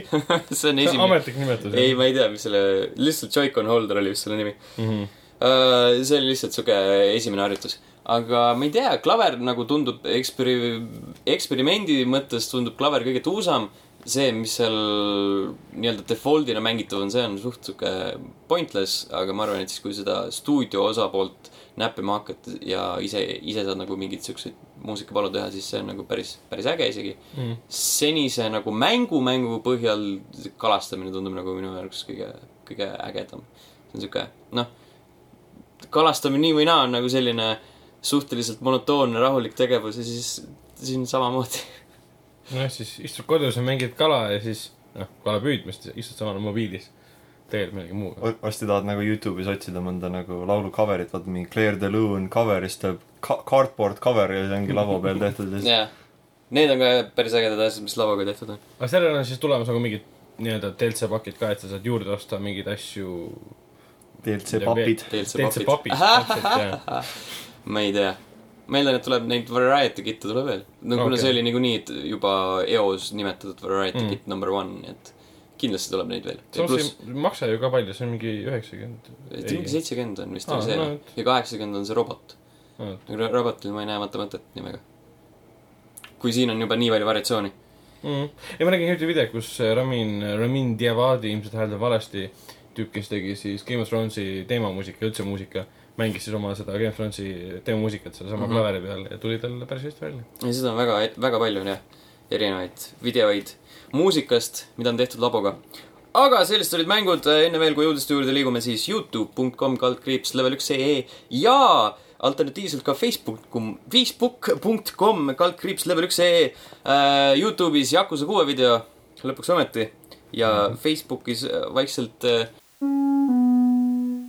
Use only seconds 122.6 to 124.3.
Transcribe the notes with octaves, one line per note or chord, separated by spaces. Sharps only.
C#4
B3